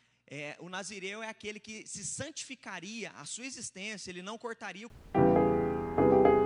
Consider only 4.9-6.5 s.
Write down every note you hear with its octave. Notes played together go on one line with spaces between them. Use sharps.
E2 C#3 E3 G3 G4
G#4
E2 C3 E3 G3 G#4
G4
G#4